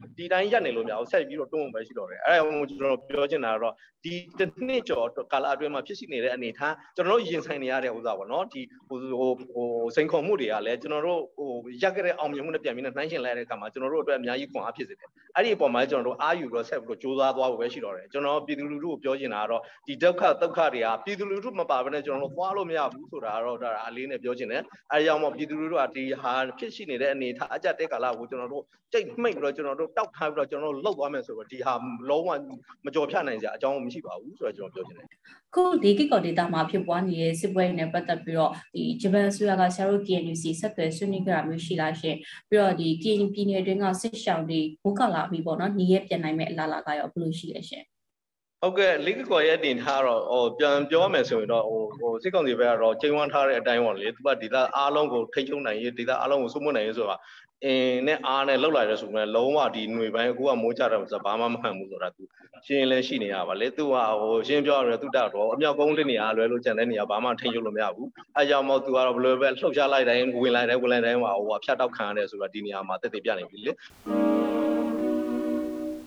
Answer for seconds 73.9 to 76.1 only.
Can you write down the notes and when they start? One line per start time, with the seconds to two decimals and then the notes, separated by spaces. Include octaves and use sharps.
74.06 G#3 A#3 C#4 D#4 D5
74.98 B3 F#4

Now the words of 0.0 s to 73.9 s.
ဒီတိုင်းရက်နေလို့မရဘူးဆက်ပြီးတော့တွန်းဝင်ပဲရှိတော့တယ်အဲဒါကြောင့်ကျွန်တော်ပြောချင်တာကတော့ဒီတစ်နှစ်ကျော်ကာလအတွင်းမှာဖြစ်ရှိနေတဲ့အနေထားကျွန်တော်တို့ရင်ဆိုင်နေရတဲ့ဥစ္စာပေါ့နော်ဒီဟိုဟိုဟိုစိန်ခေါ်မှုတွေကလည်းကျွန်တော်တို့ဟိုရက်ကြတဲ့အောင်မြင်မှုနဲ့ပြန်ပြီးနှိုင်းရှင်လိုက်တဲ့အခါမှာကျွန်တော်တို့အတွက်အများကြီးခွန်အားဖြစ်စေတယ်အဲ့ဒီအပေါ်မှာကျွန်တော်တို့အားယူပြီးတော့ဆက်ပြီးတော့ကြိုးစားသွားဖို့ပဲရှိတော့တယ်ကျွန်တော်ပြည်သူလူထုကိုပြောချင်တာကတော့ဒီဒုက္ခဒုက္ခတွေကပြည်သူလူထုမပါဘဲနဲ့ကျွန်တော်တို့သွားလို့မရဘူးဆိုတာတော့ဒါအလေးနဲ့ပြောချင်တယ်အဲကြောင့်မို့ပြည်သူလူထုကဒီဟာဖြစ်ရှိနေတဲ့အနေထားအကြက်တဲ့ကာလကိုကျွန်တော်တို့ကြိတ်မှိတ်ပြီးတော့ကျွန်တော်တို့တောက်ထားပြီးတော့ကျွန်တော်တို့လှုပ်သွားမယ်ဆိုတော့ဒီဟာလုံးဝမကြော်ဖြတ်နိုင်စရာအကြောင်းမရှိပါဘူးဆိုတော့ကျွန်တော်ပြောချင်တယ် ခုဒီကိကောဒေတာမှာဖြစ်ပွားနေတဲ့စစ်ပွဲနဲ့ပတ်သက်ပြီးတော့ဒီဂျပန်ဆိုရကဆရာတို့ KNUC ဆက်သွယ်ဆွေးနွေးကြတာမျိုးရှိလားရှင် ပြီးတော့ဒီ KNU ပြည်နယ်တွင်းကစစ်ရှောင်တွေဘုကလာပြီပေါ့နော်ညီရဲပြန်နိုင်မဲ့အလားအလာကရောဘယ်လိုရှိလဲရှင် ဟုတ်ကဲ့လိကကော်ရဲ့တင်ထားတော့ဟိုပြန်ပြောရမယ်ဆိုရင်တော့ဟိုဟိုစစ်ကောင်စီဘက်ကတော့ချိန်ဝန်းထားတဲ့အတိုင်းပေါ့လေသူကဒီသားအားလုံးကိုထိချုံနိုင်ရေးဒီသားအားလုံးကိုစုမနိုင်ရေးဆိုတာအင်းနဲ့အားနဲ့လောက်လာရဲဆိုရင်လုံးဝဒီຫນွေပိုင်းအခုကမိုးကြတယ်ဆိုတော့ဘာမှမမှန်ဘူးဆိုတာသူရှင်းလဲရှိနေရပါလေသူကဟိုရှင်းပြောရသူတက်တော့အမြောက်ကုန်းတဲ့နေရာလွယ်လို့ကြံတဲ့နေရာဘာမှထိချုံလို့မရဘူးအဲကြောင့်မို့သူကတော့ဘယ်လိုပဲလှုပ်ရှားလိုက်တိုင်းဝင်လိုက်တိုင်းဝင်လိုက်တိုင်းဟိုဖြတ်တောက်ခံရတယ်ဆိုတော့ဒီနေရာမှာတက်တက်ပြနေပြီလေ